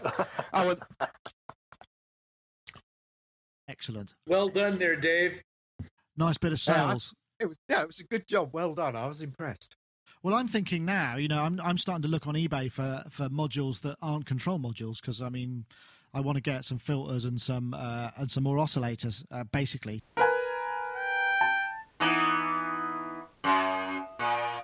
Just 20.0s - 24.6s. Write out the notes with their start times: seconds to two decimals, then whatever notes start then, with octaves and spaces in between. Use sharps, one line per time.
20.17 A#4 B4 G#5
20.96 G5
21.41 A5
22.00 E3 B3 D#4
23.44 F#2
24.19 A#2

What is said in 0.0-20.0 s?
oh, and... Excellent. Well done there, Dave. Nice bit of sales. Yeah, I, it was yeah, it was a good job. Well done. I was impressed. Well, I'm thinking now. You know, I'm I'm starting to look on eBay for for modules that aren't control modules because I mean, I want to get some filters and some uh, and some more oscillators uh, basically